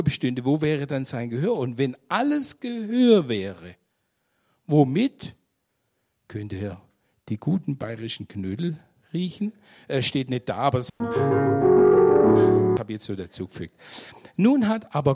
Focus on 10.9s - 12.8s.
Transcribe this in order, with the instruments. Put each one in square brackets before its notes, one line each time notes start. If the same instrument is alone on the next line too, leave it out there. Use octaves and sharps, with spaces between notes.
[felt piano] A#3
C#3
C#3
C#3
[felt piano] F#3 [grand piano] F#4 G#4
[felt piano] A#3 [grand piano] F#4 G#4
[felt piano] F#3 [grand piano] G4 A4
[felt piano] D4 [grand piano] F#4 G#4
[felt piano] A2 [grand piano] F#4 G#4
[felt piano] F#3
F#3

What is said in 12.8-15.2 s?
habe ich jetzt so dazugefügt. Nun hat aber